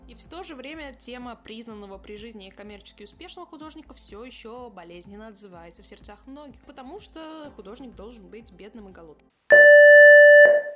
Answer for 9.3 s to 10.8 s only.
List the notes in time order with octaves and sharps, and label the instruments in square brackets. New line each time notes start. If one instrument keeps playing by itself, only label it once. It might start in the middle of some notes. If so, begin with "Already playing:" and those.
[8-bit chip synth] D5 A6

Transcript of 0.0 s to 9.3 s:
И в то же время тема признанного при жизни и коммерчески успешного художника все еще болезненно отзывается в сердцах многих, потому что художник должен быть бедным и голодным.